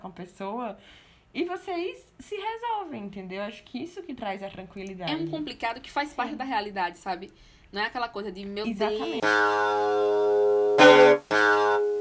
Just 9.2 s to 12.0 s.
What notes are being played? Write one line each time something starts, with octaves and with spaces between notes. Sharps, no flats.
G#2
C#3 B3 D4
G#2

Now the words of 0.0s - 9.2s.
com a pessoa e vocês se resolvem, entendeu? Acho que isso que traz a tranquilidade. É um complicado que faz parte da realidade, sabe? Não é aquela coisa de, meu Exatamente.